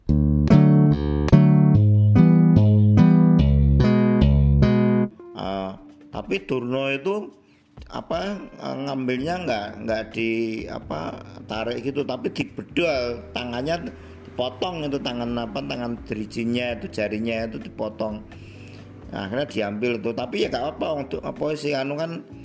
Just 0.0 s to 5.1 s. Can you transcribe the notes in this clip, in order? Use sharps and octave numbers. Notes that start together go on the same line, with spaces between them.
D2
D3 F#3 A3
D2
D3 F#3 A3
G#2
E3 G3 B3
G#2
E3 G3 B3
C#2
B2 G#3
C#2
B2 G#3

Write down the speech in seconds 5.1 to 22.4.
Uh, tapi turno itu apa uh, ngambilnya nggak nggak di apa tarik gitu tapi dibedol tangannya dipotong itu tangan apa tangan dirijinya itu jarinya itu dipotong. Nah, akhirnya diambil tuh tapi ya gak apa untuk apa sih anu kan